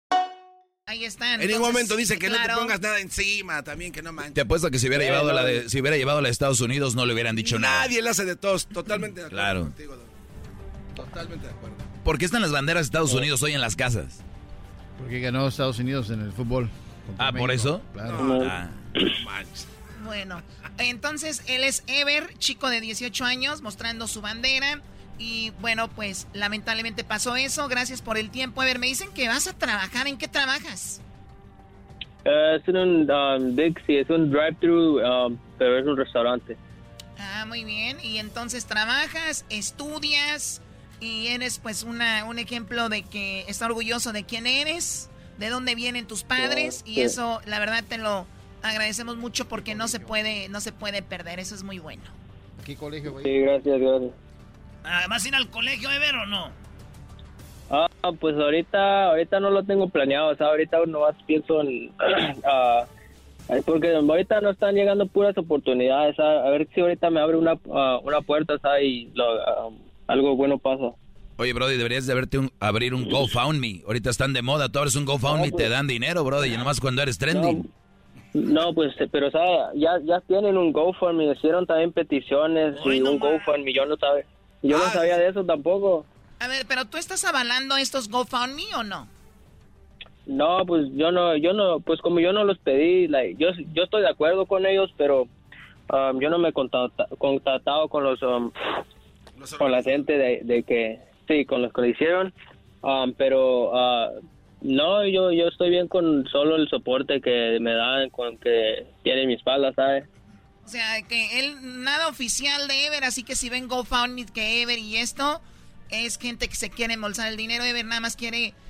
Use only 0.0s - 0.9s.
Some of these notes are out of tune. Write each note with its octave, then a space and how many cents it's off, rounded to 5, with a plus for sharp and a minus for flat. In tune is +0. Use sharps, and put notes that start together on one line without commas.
F#4 -10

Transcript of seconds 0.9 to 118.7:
ahí están. En ningún momento dice que no te pongas nada encima, también que no manches. Te apuesto que si hubiera, llevado la de, si hubiera llevado la de Estados Unidos no le hubieran dicho nada. Nadie le hace de todos, totalmente de acuerdo claro. contigo. Totalmente de acuerdo. ¿Por qué están las banderas de Estados Unidos hoy en las casas? Porque ganó Estados Unidos en el fútbol. Ah, ¿por eso? Claro. Ah. Bueno, entonces él es Ever, chico de 18 años, mostrando su bandera. Y bueno, pues lamentablemente pasó eso. Gracias por el tiempo. Ever, me dicen que vas a trabajar. ¿En qué trabajas? Eh, es un um, Dixie, es un drive-thru, um, pero es un restaurante. Ah, muy bien. Y entonces trabajas, estudias y eres pues una, un ejemplo de que está orgulloso de quién eres, de dónde vienen tus padres y eso la verdad te lo agradecemos mucho porque no se puede no se puede perder, eso es muy bueno. ¿Qué colegio, Sí, gracias, gracias. Ah, ¿Vas a ir al colegio, Ever, o no? Ah, pues ahorita, ahorita no lo tengo planeado, o sea, ahorita más pienso en... ah, porque ahorita no están llegando puras oportunidades, a, a ver si ahorita me abre una, ah, una puerta, ¿sabes? Y lo, ah, algo bueno pasa. Oye, Brody, deberías de verte un- abrir un GoFundMe. Ahorita están de moda, tú abres un GoFundMe y te dan dinero, Brody, y nomás cuando eres trending. No, pues, pero, ¿sabes? Ya, ya tienen un GoFundMe, hicieron también peticiones y un GoFundMe, yo no sabe, yo no sabía de eso tampoco. A ver, pero tú estás avalando estos GoFundMe o no? No, pues yo no, yo no, pues como yo no los pedí, like, yo, yo estoy de acuerdo con ellos, pero um, yo no me he contacta- contactado con los, um, con la gente de, de que, sí, con los que lo hicieron, um, pero ah, no, yo, yo estoy bien con solo el soporte que me dan, con que tienen mi espalda, ¿sabes? O sea, que él, nada oficial de Ever, así que si ven GoFundMe que Ever y esto, es gente que se quiere embolsar el dinero. Ever nada más quiere